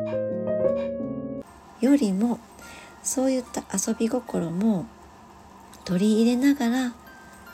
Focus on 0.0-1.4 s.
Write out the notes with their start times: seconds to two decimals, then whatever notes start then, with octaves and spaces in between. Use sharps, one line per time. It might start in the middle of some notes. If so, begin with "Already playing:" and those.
Already playing: A2 D#5
0.12 C5
0.29 F#3 A3
0.47 D#5
0.60 C5
0.64 D#2 C#5
1.00 C#3 A3 C4